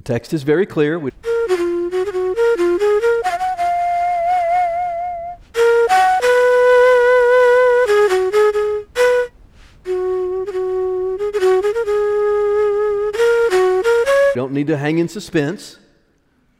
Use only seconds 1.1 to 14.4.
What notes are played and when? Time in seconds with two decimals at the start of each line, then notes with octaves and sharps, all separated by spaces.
1.25 A#4
1.48 F#4
1.57 F4
1.91 F#4
2.05 G#4
2.13 F#4
2.36 A#4
2.57 F4
2.79 G#4
3.01 A#4
3.23 F#5
3.31 F5
3.39 F#5
3.57 F5
5.56 A#4
5.89 F#5
6.22 B4
7.87 G#4
8.09 F#4
8.32 G#4
8.53 G#4
8.97 B4
9.86 F#4
10.46 G#4
10.52 F#4
11.18 G#4
11.33 G#4
11.40 F#4
11.62 G#4
11.74 A#4
11.85 G#4
13.13 G#4
13.17 A#4
13.50 F#4
13.84 A#4
14.06 C#5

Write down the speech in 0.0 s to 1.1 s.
text is very clear. We